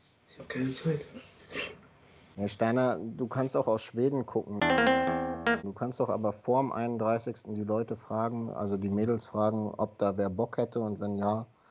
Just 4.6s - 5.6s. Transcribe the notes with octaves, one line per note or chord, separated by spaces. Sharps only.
E2 D4
C4
A#3
C4
E2
A#3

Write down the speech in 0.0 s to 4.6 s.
Ich habe keine Zeit. Ja, Steiner, du kannst auch aus Schweden gucken.